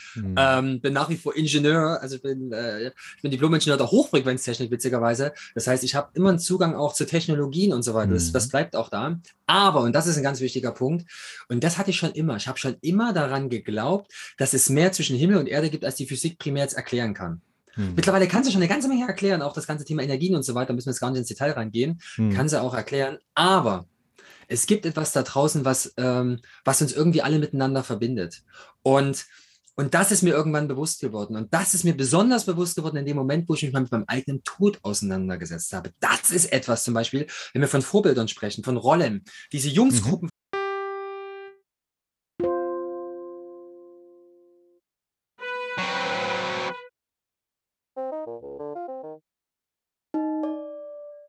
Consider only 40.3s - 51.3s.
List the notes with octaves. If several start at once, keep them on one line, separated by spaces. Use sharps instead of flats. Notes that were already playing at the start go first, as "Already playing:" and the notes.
G4
F4 C5
B4
F#3 C4
C4
D#4
A#2
C#2
D3
F4
C4
D#3
D#4
D5